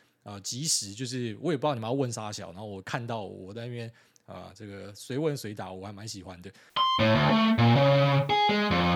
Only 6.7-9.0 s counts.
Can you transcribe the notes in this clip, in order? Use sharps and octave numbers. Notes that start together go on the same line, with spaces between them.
C6
A2
D2
A3
A#2
C#3
G#4
G#3
F2